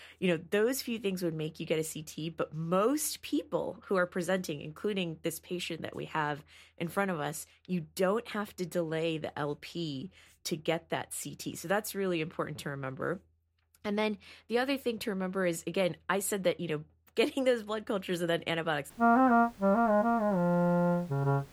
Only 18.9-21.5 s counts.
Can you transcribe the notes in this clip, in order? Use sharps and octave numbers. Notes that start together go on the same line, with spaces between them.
A#3
C4
A#3
G3
A#3
G#3
A#3
G#3
F3
C#3
C#3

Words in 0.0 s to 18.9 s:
You know those few things would make you get a ct but most people who are presenting including this patient that we have in front of us you don't have to delay the lp to get that ct so that's really important to remember. And then the other thing to remember is again i said that you know getting those blood cultures and then antibiotics.